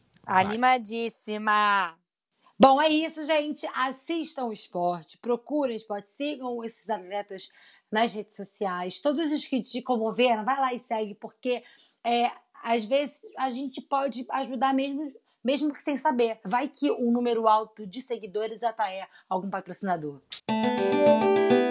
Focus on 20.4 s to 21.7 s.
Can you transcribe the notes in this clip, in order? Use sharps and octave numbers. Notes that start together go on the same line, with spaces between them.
A3
B3
G3
D4
A3
G4
E4
B3